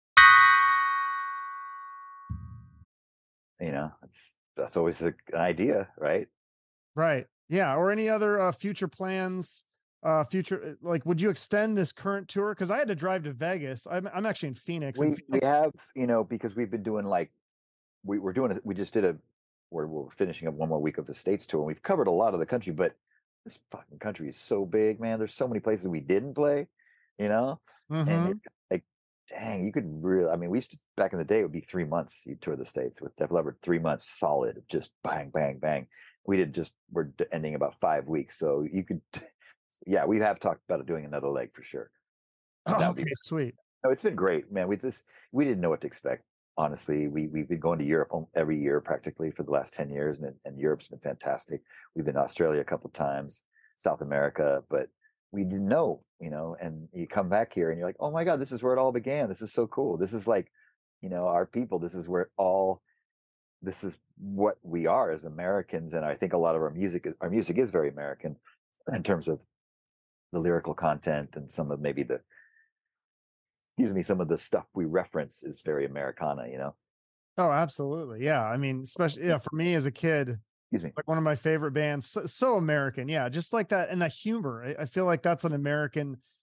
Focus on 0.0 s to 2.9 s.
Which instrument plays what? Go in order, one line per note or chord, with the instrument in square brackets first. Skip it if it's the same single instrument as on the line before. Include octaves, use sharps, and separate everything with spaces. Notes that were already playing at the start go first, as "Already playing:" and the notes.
[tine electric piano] C#6 D#6 F#6 G6 A#6 B6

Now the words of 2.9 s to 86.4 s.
you know, that's that's always an idea, right? Right. Yeah. Or any other uh, future plans? Uh, future uh, like, would you extend this current tour? Because I had to drive to Vegas. I'm I'm actually in Phoenix. We Phoenix. we have you know because we've been doing like we we're doing it. We just did a we're we're finishing up one more week of the states tour. and We've covered a lot of the country, but this fucking country is so big, man. There's so many places we didn't play, you know, Mhm. and like dang, you could really. I mean, we used to back in the day it would be three months you tour the states with Def Leppard, three months solid, of just bang, bang, bang. We did just we're ending about five weeks, so you could. Yeah, we have talked about doing another leg for sure. Oh, would be- okay, sweet. No, it's been great, man. We just we didn't know what to expect. Honestly, we we've been going to Europe every year practically for the last ten years, and and Europe's been fantastic. We've been to Australia a couple of times, South America, but we didn't know, you know. And you come back here, and you're like, oh my god, this is where it all began. This is so cool. This is like, you know, our people. This is where all. This is what we are as Americans, and I think a lot of our music is our music is very American in terms of the lyrical content and some of maybe the excuse me, some of the stuff we reference is very Americana, you know. Oh, absolutely. Yeah. I mean, especially yeah, for me as a kid, Excuse me. like one of my favorite bands, so, so American. Yeah, just like that and that humor. I, I feel like that's an American